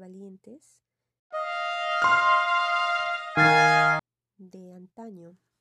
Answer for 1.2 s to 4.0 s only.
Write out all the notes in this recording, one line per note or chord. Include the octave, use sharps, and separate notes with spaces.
D#5 F5
C6 F6
D#3 F5 G#5 A6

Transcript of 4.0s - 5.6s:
de antaño.